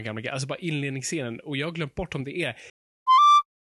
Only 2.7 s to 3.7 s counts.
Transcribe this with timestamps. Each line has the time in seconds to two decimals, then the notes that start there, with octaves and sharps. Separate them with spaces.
3.08 C6
3.18 D6